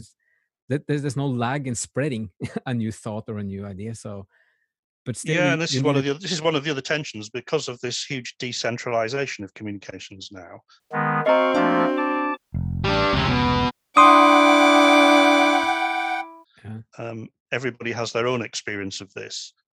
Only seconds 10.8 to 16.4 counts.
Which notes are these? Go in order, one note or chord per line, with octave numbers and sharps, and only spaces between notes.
D#3 G#3 B3
C4 F#4 D#5 F5 A#5 C#6
F3 A3 A#3 D4
A5 D6
F1
A1 G3 D4
F1 C#2 C3 C#4
B2
D4 E4 F#5 G5 C6 D6 D#6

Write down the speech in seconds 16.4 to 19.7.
yeah. um, everybody has their own experience of this